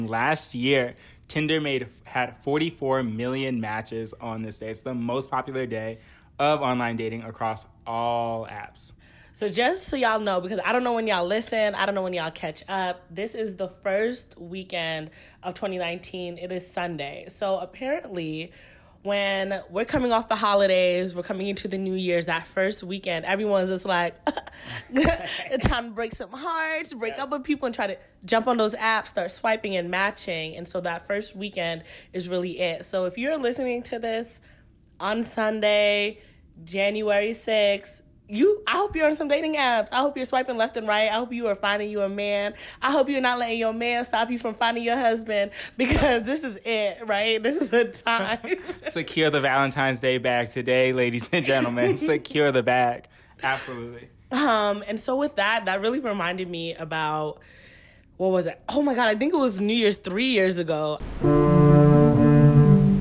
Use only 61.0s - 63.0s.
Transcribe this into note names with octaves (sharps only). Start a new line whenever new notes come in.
D3 F4
F3
D4
A#3
D3 A#3
C#3
G3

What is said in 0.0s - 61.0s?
Last year, Tinder made had 44 million matches on this day. It's the most popular day of online dating across all apps. So just so y'all know, because I don't know when y'all listen, I don't know when y'all catch up. This is the first weekend of 2019. It is Sunday. So apparently when we're coming off the holidays, we're coming into the New Year's, that first weekend, everyone's just like, it's time to break some hearts, break yes. up with people, and try to jump on those apps, start swiping and matching. And so that first weekend is really it. So if you're listening to this on Sunday, January 6th, you i hope you're on some dating apps i hope you're swiping left and right i hope you are finding you a man i hope you're not letting your man stop you from finding your husband because this is it right this is the time secure the valentine's day bag today ladies and gentlemen secure the bag absolutely um and so with that that really reminded me about what was it? Oh my God, I think it was New Year's three years ago.